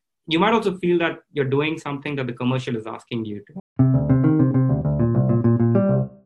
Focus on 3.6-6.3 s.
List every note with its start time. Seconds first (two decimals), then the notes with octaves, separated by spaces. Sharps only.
3.79 C3
3.94 D2
4.10 C3
4.24 D#3
4.39 C3
4.54 C3
4.69 D2
4.85 D2
5.00 A#2
5.15 C2
5.29 A#2
5.44 A#2
5.60 A#2
5.75 G3
5.89 C2